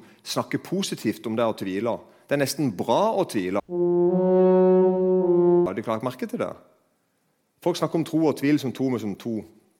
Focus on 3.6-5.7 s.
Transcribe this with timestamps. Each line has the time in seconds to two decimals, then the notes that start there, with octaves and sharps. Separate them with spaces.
3.70 F3
4.09 F#3
4.84 F#3
5.21 F3